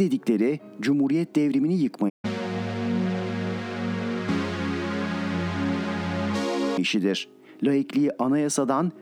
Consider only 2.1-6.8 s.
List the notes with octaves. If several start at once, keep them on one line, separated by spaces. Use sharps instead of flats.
G#2 F#3 A#3
F#2 F3 G#3 C#4
G#3 C#4 F4 A#4 C#5